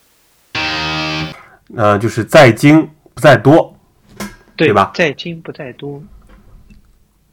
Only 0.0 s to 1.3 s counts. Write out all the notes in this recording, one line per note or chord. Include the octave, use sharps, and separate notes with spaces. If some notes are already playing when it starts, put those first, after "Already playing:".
D#2 D#3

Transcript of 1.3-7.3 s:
呃，就是在精不在多，对吧？在精不在多。